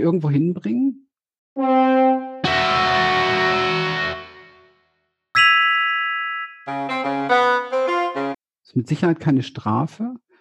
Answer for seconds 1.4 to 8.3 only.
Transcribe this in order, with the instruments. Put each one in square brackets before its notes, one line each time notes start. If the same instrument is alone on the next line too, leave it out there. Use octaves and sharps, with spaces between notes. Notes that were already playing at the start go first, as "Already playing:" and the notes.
[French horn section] C4
[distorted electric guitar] F#4 E5
[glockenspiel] E6 G#6 B6 D#7 F7 F#7
[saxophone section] C#3
C4
C#3
B3
C4
F4
C#3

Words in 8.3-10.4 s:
Ist mit Sicherheit keine Strafe.